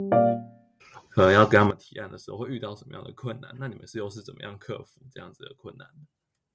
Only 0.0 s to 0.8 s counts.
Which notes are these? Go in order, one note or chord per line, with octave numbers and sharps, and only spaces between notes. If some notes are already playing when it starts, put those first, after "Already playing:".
Already playing: G3
A#2 D5 F5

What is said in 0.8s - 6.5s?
可能要跟他们提案的时候，会遇到什么样的困难？那你们是又是怎么样克服这样子的困难？